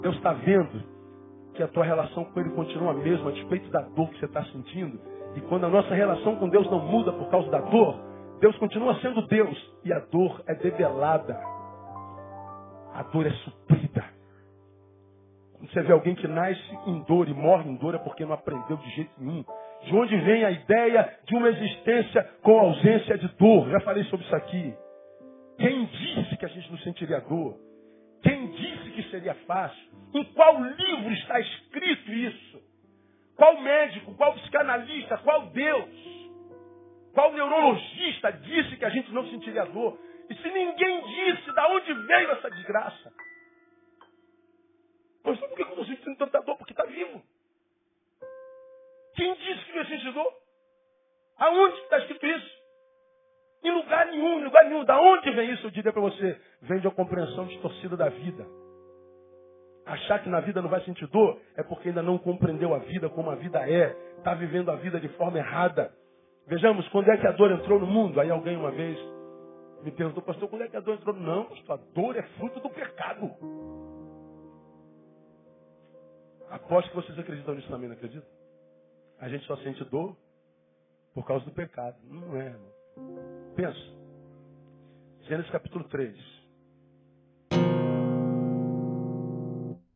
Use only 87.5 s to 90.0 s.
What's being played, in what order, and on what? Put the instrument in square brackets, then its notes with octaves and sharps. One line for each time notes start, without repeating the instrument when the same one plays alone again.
[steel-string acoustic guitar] B2 D#3 F3